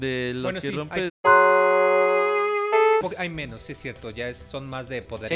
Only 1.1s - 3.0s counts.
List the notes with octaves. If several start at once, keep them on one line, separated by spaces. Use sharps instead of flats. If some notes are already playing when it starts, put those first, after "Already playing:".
F#3 G#4 A#5 C6 F#6
A4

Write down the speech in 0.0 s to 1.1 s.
De los bueno, que sí, hay, rompes.